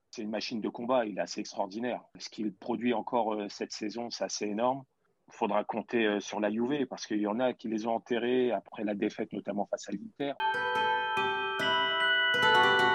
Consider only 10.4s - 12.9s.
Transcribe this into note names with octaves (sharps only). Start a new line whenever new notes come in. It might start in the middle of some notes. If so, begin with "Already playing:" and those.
Already playing: G4 A4 E6 G6 D#7 G7
B4
A4 E6 G6 D#7 G7
G4 E6 G6 D#7 G7
E4 F#6 B6 F#7
F#6 B6 F#7
B4
A4 F#6 B6 F#7
F#4
G4
F#4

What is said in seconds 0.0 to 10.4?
C'est une machine de combat, il est assez extraordinaire. Ce qu'il produit encore euh, cette saison, c'est assez énorme. Il faudra compter euh, sur la Juve parce qu'il y en a qui les ont enterrés après la défaite, notamment face à l'Inter.